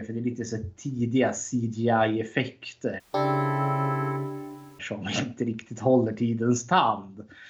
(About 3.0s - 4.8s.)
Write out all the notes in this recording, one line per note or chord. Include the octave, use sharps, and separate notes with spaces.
C#3 C4 D4 E4 G4 A4